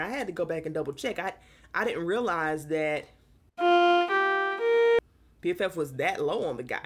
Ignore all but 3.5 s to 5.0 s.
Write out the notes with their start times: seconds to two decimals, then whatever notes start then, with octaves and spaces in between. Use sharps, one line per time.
3.60 F4
4.11 G4
4.61 A#4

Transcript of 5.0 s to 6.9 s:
PFF was that low on the guy.